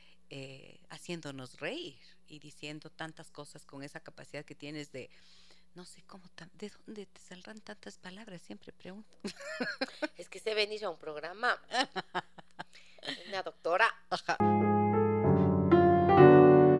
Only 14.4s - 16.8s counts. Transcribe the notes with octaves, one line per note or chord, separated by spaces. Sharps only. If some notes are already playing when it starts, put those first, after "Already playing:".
Already playing: G#2 F3 G#3 G#4
G#4
A4
F#2 D3 G3
F4
G4
D3 F#3 B3 D4 F#4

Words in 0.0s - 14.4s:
eh, haciéndonos reír y diciendo tantas cosas con esa capacidad que tienes de, no sé cómo, tan- ¿de dónde te saldrán tantas palabras? Siempre pregunto. Es que sé venir a un programa. Una doctora Ajá.